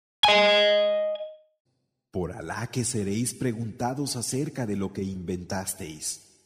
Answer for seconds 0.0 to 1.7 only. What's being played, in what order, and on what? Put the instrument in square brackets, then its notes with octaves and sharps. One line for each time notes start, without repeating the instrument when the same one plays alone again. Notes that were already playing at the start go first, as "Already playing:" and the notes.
[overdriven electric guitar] D#5 G#5